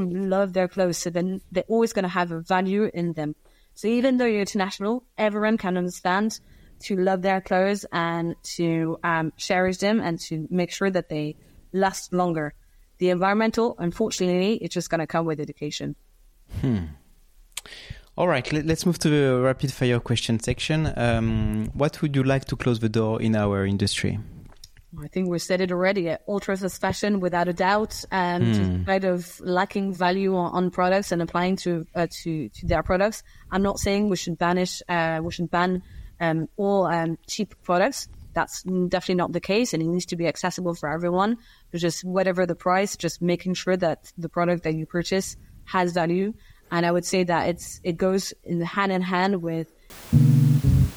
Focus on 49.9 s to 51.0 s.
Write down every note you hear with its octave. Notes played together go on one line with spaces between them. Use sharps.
B2 D3 A#3
F1 B1 C#3